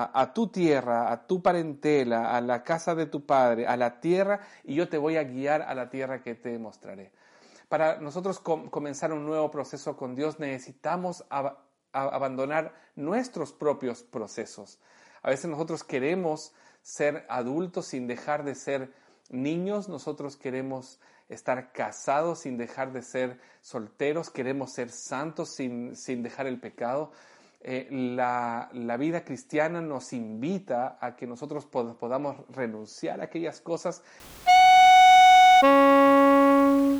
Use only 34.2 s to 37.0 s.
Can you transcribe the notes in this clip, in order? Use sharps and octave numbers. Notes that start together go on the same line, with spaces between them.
F#5
C#4